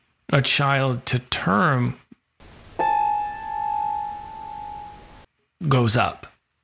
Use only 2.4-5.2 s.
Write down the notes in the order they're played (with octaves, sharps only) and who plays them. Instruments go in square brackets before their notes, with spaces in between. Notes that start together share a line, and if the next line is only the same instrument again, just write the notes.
[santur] G#5 A5